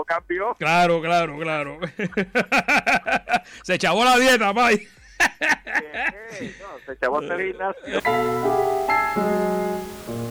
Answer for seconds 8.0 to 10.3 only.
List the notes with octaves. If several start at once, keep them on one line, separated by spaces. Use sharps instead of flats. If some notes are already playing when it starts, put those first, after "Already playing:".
B2 A4 F5 B5 B6
G4 G#4 E5 F#5
G#5 A5 E6 G#6 C7
F#3 G#3
A#2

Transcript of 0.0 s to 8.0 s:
cambió. Claro, claro, claro. se chavó la dieta, pai. Eh, no, se echó hasta el gimnasio.